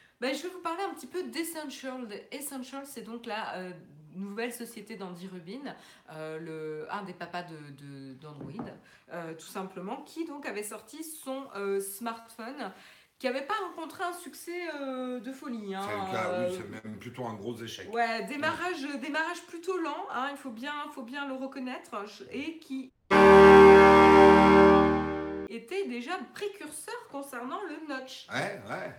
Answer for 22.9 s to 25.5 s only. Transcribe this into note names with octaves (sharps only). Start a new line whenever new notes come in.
D#2 G3